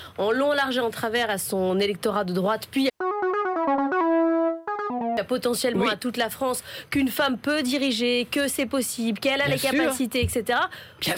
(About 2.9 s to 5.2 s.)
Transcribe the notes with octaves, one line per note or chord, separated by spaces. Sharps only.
F#4
G#4
F#4
G#4
F#4
E4
C#4
C#4
F#4
E4
G#4
G#4
B3
A#3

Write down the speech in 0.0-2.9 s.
en long, large et en travers à son électorat de droite, puis